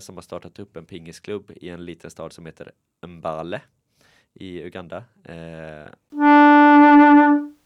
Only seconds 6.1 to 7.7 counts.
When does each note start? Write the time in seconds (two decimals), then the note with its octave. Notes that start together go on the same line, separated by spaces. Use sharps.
6.15 D4